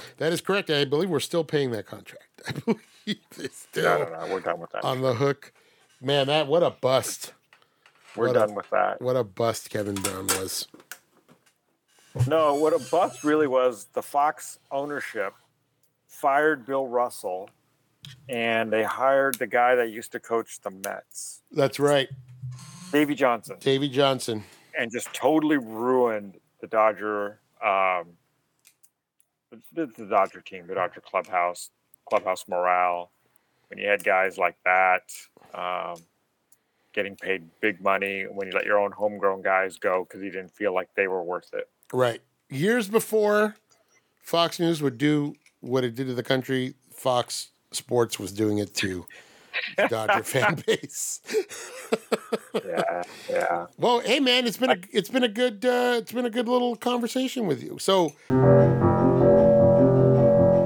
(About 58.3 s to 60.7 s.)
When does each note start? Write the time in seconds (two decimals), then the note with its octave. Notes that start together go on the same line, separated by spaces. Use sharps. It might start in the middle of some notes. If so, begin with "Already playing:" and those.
Already playing: C3
58.43 F1
58.62 F1
58.81 F2
59.01 C3
59.21 F1
59.40 F1
59.59 F2
59.78 C3
59.98 F1
60.18 F1
60.37 F2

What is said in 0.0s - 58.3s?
That is correct. I believe we're still paying that contract. I believe it's still no, no. No. We're done with that. on the hook. Man, that what a bust. We're what a- done with that. What a bust Kevin Brown was. No, what a bust really was the Fox ownership fired Bill Russell and they hired the guy that used to coach the Mets, That's right. Davey Johnson, Davy Johnson. and just totally ruined the Dodger um the, the Dodger team, the Dodger clubhouse, clubhouse morale. When you had guys like that, um, getting paid big money when you let your own homegrown guys go because you didn't feel like they were worth it. Right. Years before Fox News would do what it did to the country, Fox Sports was doing it to the Dodger fan base. Yeah, yeah. Well, hey man, it's been a it's been a good uh, it's been a good little conversation with you. So